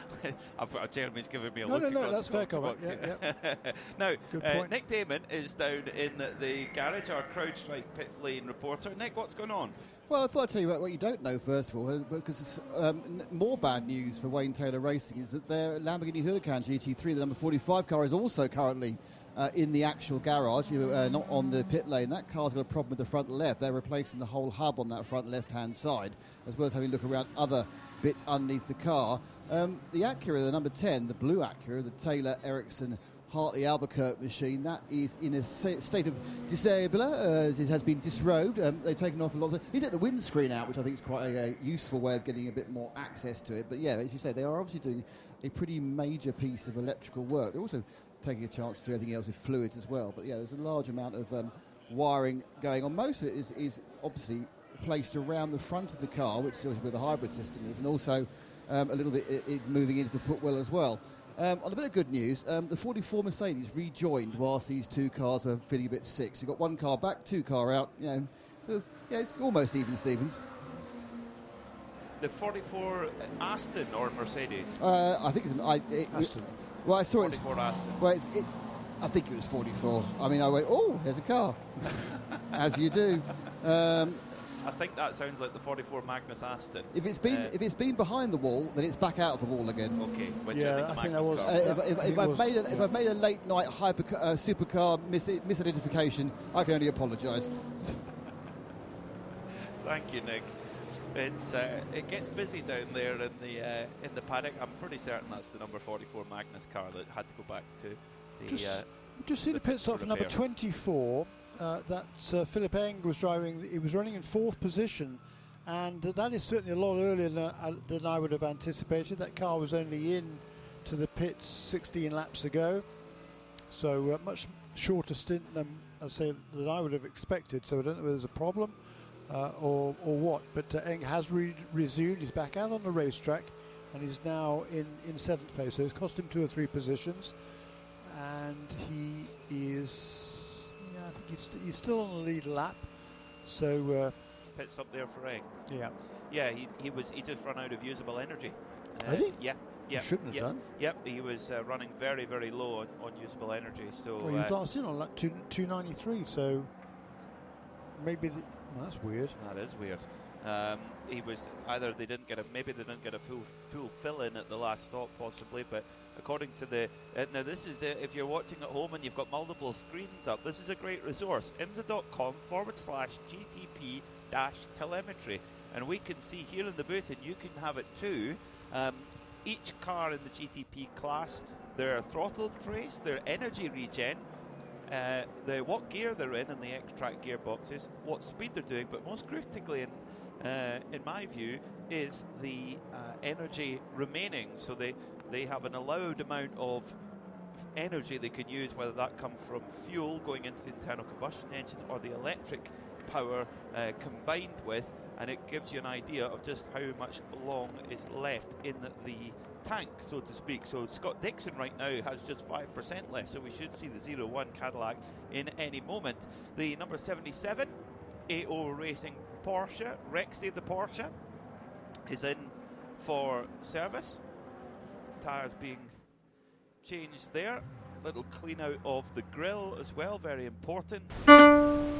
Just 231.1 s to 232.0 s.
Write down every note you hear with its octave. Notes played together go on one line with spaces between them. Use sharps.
D4